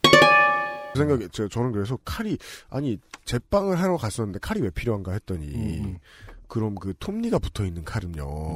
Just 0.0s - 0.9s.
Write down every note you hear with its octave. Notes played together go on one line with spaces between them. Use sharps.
C#6
D5
G#5